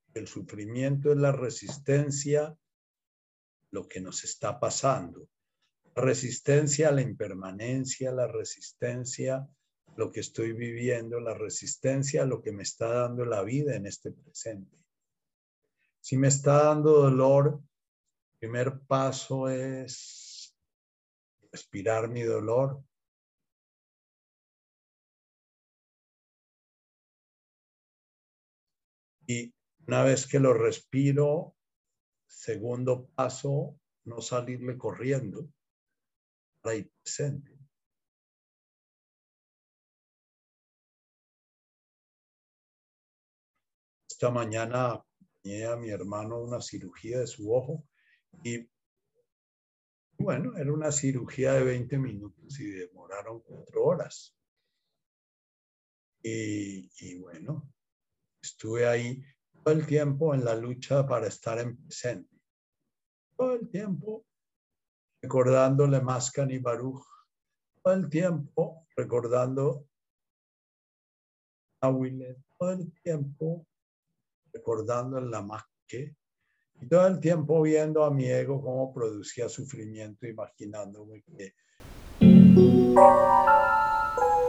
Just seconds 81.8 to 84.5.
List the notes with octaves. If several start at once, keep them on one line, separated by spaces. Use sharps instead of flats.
G#2 C#3 F#3 A3 C4
B3 F#4
C#5 D5 G5 A#5 B5
A5 E6 F6
B4 G#5